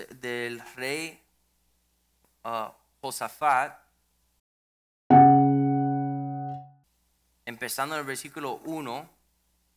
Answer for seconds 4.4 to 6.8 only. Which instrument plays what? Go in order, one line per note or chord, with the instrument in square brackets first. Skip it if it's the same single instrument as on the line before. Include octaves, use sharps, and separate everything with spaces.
[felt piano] C#3 F#5